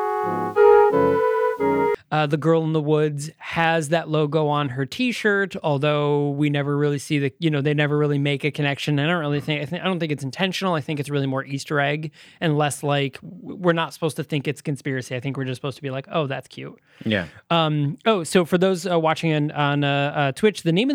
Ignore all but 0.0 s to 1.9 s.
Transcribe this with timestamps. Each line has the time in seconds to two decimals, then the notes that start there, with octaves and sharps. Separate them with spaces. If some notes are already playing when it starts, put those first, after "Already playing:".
Already playing: F#4 G#4
0.23 G#2 F3 G#3 B3
0.56 G#4 A#4
0.90 F#2 C#3 F3 G#3 C#4 A4 B4
1.58 F#2 D#3 G#3 C#4 G#4 A#4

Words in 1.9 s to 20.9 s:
Uh, the girl in the woods has that logo on her T-shirt, although we never really see the, you know, they never really make a connection. I don't really think, I, think, I don't think it's intentional. I think it's really more Easter egg and less like we're not supposed to think it's conspiracy. I think we're just supposed to be like, oh, that's cute. Yeah. Um, oh, so for those uh, watching on, on uh, uh, Twitch, the name of